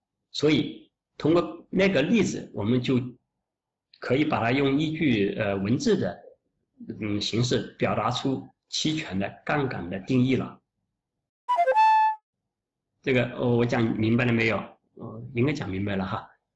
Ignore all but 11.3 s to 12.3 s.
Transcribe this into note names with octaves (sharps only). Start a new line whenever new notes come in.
B5
F5
C5
A5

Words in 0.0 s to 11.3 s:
所以通过那个例子，我们就可以把它用一句呃文字的嗯形式表达出期权的杠杆的定义了。